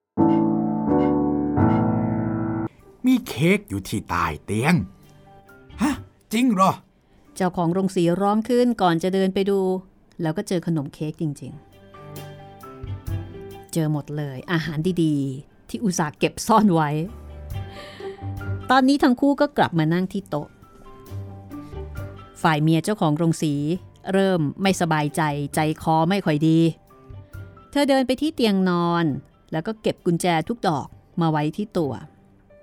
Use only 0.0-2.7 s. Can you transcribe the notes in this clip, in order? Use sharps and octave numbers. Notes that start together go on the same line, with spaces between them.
A1 A2 E3 A3 D4
D2 D3 B3 D4 F#4
B1 A2 E3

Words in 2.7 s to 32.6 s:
มีเค้กอยู่ที่ใต้เตียงฮะจริงเหรอเจ้าของโรงสีร้องขึ้นก่อนจะเดินไปดูแล้วก็เจอขนมเค้กจริงๆ เจอหมดเลยอาหารดีๆ ที่อุตส่าห์เก็บซ่อนไว้ตอนนี้ทั้งคู่ก็กลับมานั่งที่โต๊ะฝ่ายเมียเจ้าของโรงสีเริ่มไม่สบายใจใจคอไม่ค่อยดีเธอเดินไปที่เตียงนอนแล้วก็เก็บกุญแจทุกดอกมาไว้ที่ตัว